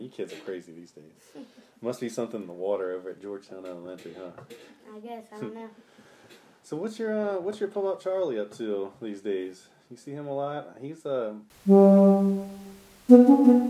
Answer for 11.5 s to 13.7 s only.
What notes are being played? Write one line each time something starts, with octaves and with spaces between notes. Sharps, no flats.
G3
B3
C#4
B3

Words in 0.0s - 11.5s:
You kids are crazy these days. Must be something in the water over at Georgetown Elementary, huh? I guess I don't know. So what's your uh, what's your pull up Charlie up to these days? You see him a lot. He's uh,